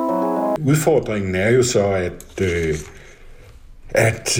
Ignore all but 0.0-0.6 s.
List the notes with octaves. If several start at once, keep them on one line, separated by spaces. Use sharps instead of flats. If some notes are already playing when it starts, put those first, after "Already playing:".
Already playing: C4 E4
F#3
G#4
G#3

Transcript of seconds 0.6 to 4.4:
udfordringen er jo så, at, øh, at